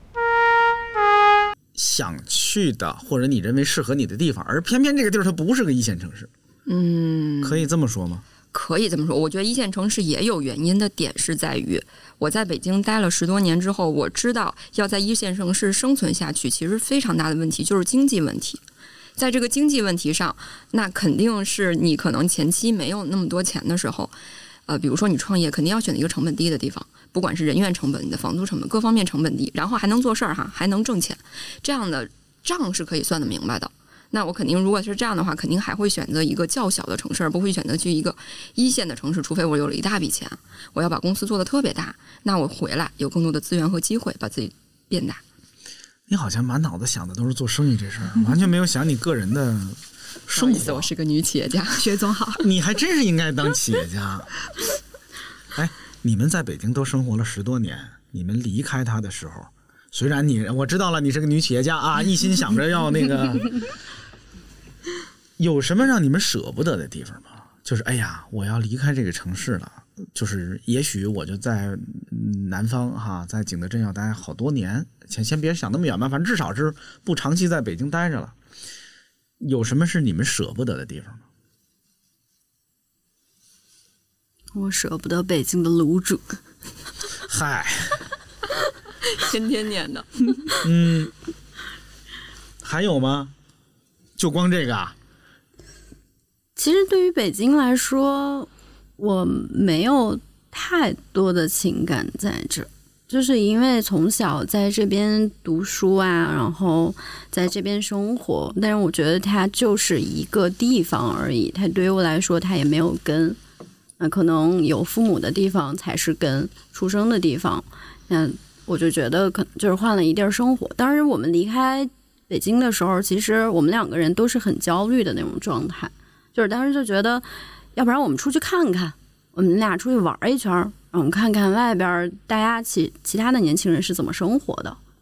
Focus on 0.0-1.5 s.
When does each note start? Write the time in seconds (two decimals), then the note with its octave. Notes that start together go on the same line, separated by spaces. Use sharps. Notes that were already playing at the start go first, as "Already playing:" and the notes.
0.17 A#4
0.97 G#4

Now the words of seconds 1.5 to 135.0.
想去的或者你认为适合你的地方，而偏偏这个地儿它不是个一线城市，嗯，可以这么说吗？可以这么说，我觉得一线城市也有原因的点是在于，我在北京待了十多年之后，我知道要在一线城市生存下去，其实非常大的问题就是经济问题。在这个经济问题上，那肯定是你可能前期没有那么多钱的时候，呃，比如说你创业，肯定要选择一个成本低的地方，不管是人员成本、你的房租成本各方面成本低，然后还能做事儿哈，还能挣钱，这样的账是可以算得明白的。那我肯定，如果是这样的话，肯定还会选择一个较小的城市，而不会选择去一个一线的城市。除非我有了一大笔钱，我要把公司做得特别大，那我回来有更多的资源和机会把自己变大。你好像满脑子想的都是做生意这事儿，完全没有想你个人的生活我。是个女企业家。薛总好，你还真是应该当企业家。哎，你们在北京都生活了十多年，你们离开他的时候，虽然你我知道了，你是个女企业家啊， 一心想着要那个，有什么让你们舍不得的地方吗？就是哎呀，我要离开这个城市了，就是也许我就在嗯南方哈，在景德镇要待好多年。先先别想那么远吧，反正至少是不长期在北京待着了。有什么是你们舍不得的地方吗？我舍不得北京的卤煮，嗨，天天念的，嗯，还有吗？就光这个啊？其实对于北京来说，我没有太多的情感在这儿，就是因为从小在这边读书啊，然后在这边生活，但是我觉得它就是一个地方而已，它对于我来说它也没有根，那可能有父母的地方才是根，出生的地方，那我就觉得可能就是换了一地儿生活。当时我们离开北京的时候，其实我们两个人都是很焦虑的那种状态。就是当时就觉得，要不然我们出去看看，我们俩出去玩一圈我们看看外边儿大家其其他的年轻人是怎么生活的。